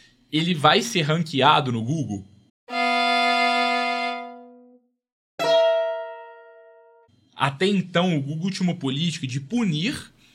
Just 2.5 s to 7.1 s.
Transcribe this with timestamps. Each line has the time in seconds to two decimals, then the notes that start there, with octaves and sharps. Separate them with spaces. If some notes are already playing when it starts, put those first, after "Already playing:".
2.70 B3 F5
5.39 A#4 E5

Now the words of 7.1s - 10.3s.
Até então, o Google tinha uma política de punir